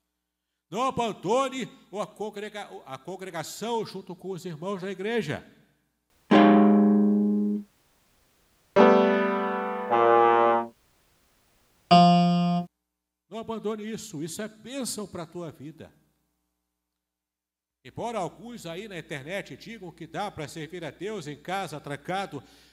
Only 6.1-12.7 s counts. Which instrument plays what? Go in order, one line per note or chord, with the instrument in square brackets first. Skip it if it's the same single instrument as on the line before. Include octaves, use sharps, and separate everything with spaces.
[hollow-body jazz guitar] G#3 D#4 G4 C#5 F5
[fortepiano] G3 A3 B3
[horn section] A#2
[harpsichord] F3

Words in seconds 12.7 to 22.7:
Não abandone isso, isso é bênção para a tua vida. Embora alguns aí na internet digam que dá para servir a Deus em casa, trancado,